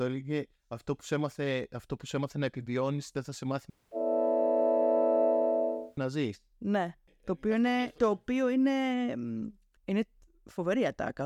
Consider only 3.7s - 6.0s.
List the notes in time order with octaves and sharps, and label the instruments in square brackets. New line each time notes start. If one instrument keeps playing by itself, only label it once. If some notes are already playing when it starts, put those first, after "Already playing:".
[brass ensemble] B3 E4 A4 C#5 D5 E5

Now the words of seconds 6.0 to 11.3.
να ζεις. Ναι. Το οποίο είναι, το οποίο είναι, είναι φοβερή ατάκα.